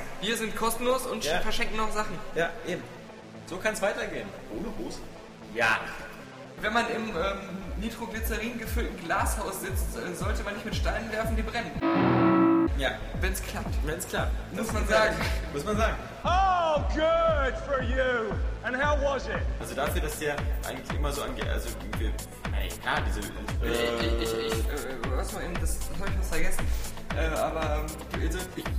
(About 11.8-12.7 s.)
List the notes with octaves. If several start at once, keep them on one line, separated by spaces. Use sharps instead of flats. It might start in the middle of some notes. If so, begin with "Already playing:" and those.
Already playing: C#4 E4
B2 F#3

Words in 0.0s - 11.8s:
wir sind kostenlos und Ja. verschenken noch Sachen. Ja, eben. So kann es weitergehen. Ohne Hose? Ja. Wenn man im ähm, Nitroglycerin gefüllten Glashaus sitzt, äh, sollte man nicht mit Steinen werfen, die brennen.